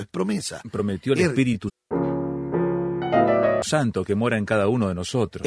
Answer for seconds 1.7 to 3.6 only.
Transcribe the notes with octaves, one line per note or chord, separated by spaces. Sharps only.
C#2 C#3 F3 A#3 C#4
C#2 C#3 F3 A#3 C#4
F#5
A2 F#3 B3 E4 D#5 F5
D5 E5
C#5 D#5